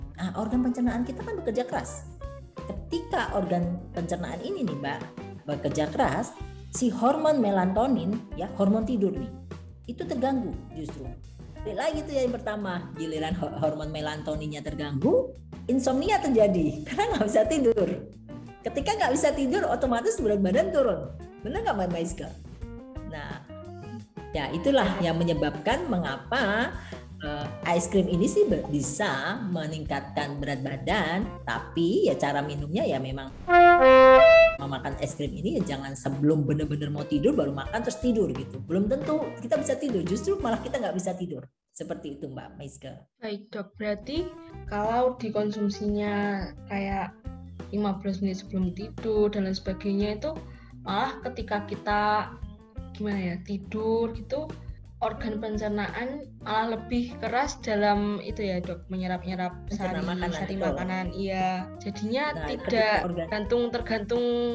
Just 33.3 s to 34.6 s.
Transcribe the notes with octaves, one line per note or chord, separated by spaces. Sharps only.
F4
C4
E5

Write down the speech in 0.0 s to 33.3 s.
Nah, organ pencernaan kita kan bekerja keras. Ketika organ pencernaan ini nih, Mbak, bekerja keras, si hormon melatonin ya hormon tidur nih itu terganggu justru. Balik lagi tuh yang pertama giliran hormon melatoninnya terganggu insomnia terjadi karena nggak bisa tidur. Ketika nggak bisa tidur otomatis berat badan turun. Benar nggak mbak Maiska nah ya itulah yang menyebabkan mengapa uh, ice cream ini sih bisa meningkatkan berat badan, tapi ya cara minumnya ya memang